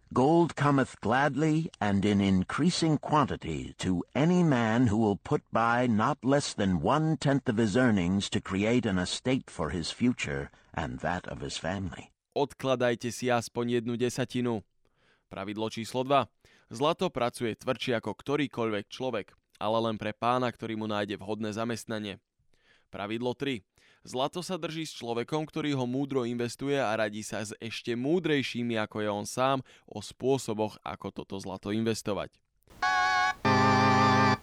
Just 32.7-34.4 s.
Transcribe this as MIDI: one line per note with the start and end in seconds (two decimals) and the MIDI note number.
32.83 33.31 78
32.83 33.31 80
32.83 33.31 85
33.45 34.34 44
33.45 34.34 48
33.45 34.34 67
33.45 34.34 81
33.45 34.34 86